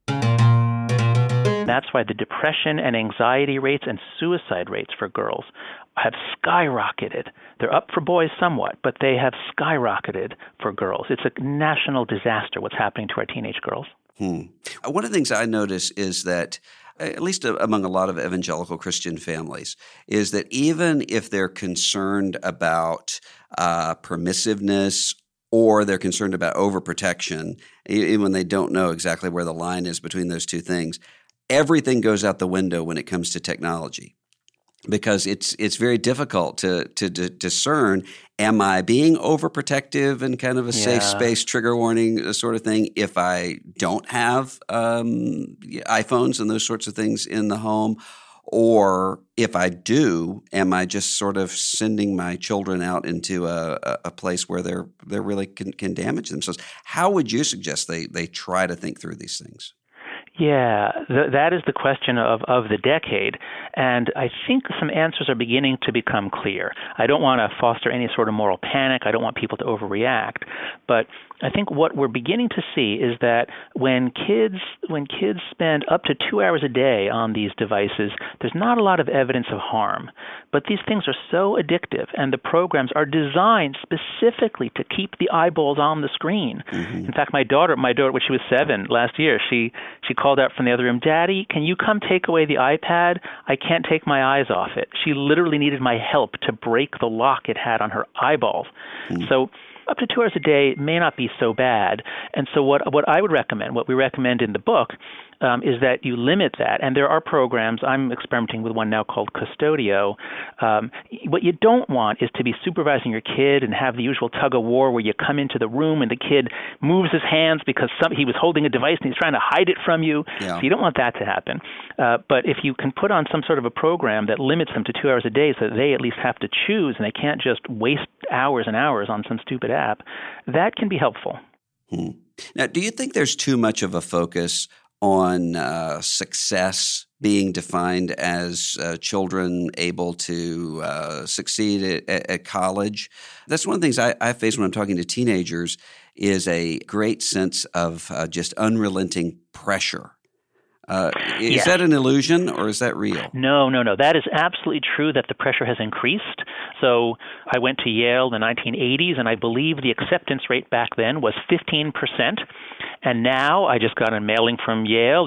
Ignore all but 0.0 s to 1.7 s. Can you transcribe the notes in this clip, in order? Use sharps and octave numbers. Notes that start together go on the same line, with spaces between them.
C#3
A#2
A#2
B2
A#2
B2
B2
G#3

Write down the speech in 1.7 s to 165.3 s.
that's why the depression and anxiety rates and suicide rates for girls have skyrocketed. They're up for boys somewhat, but they have skyrocketed for girls. It's a national disaster what's happening to our teenage girls. Hmm. One of the things I notice is that at least among a lot of evangelical Christian families, is that even if they're concerned about uh, permissiveness or they're concerned about overprotection, even when they don't know exactly where the line is between those two things, everything goes out the window when it comes to technology because it's it's very difficult to to, discern am I being overprotective and kind of a yeah. safe space trigger warning uh, sort of thing if I don't have um, iPhones and those sorts of things in the home? Or if I do am I just sort of sending my children out into a, a place where they're they really can, can damage themselves? How would you suggest they they try to think through these things yeah, th- that is the question of, of the decade. And I think some answers are beginning to become clear. I don't want to foster any sort of moral panic. I don't want people to overreact. But I think what we're beginning to see is that when kids when kids spend up to two hours a day on these devices, there's not a lot of evidence of harm. But these things are so addictive, and the programs are designed specifically to keep the eyeballs on the screen. Mm-hmm. In fact, my daughter, my daughter, when she was seven last year, she she called out from the other room, "Daddy, can you come take away the iPad? I can't take my eyes off it." She literally needed my help to break the lock it had on her eyeballs. Mm-hmm. So up to two hours a day may not be so bad. And so what what I would recommend, what we recommend in the book, um, is that you limit that. And there are programs. I'm experimenting with one now called Qustodio. Um, what you don't want is to be supervising your kid and have the usual tug of war where you come into the room and the kid moves his hands because some, he was holding a device and he's trying to hide it from you. Yeah. So you don't want that to happen. Uh, but if you can put on some sort of a program that limits them to two hours a day so that they at least have to choose and they can't just waste hours and hours on some stupid app, that can be helpful. Hmm. Now, do you think there's too much of a focus on uh, success being defined as uh, children able to uh, succeed at, at, college. That's one of the things I, I, face when I'm talking to teenagers is a great sense of uh, just unrelenting pressure. Uh, is yes. that an illusion or is that real? No, no, no. That is absolutely true that the pressure has increased. So I went to Yale in the 1980s, and I believe the acceptance rate back then was 15 percent. And now I just got a mailing from Yale.